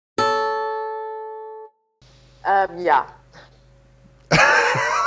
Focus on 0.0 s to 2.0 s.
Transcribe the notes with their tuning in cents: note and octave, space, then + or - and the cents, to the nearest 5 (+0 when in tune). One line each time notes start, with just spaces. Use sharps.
A4 -10 C#5 +20